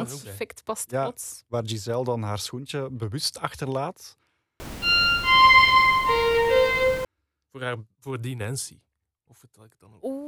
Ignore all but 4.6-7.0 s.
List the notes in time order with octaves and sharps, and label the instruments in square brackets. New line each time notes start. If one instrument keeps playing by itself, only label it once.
[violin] F6
C6
A#4
C5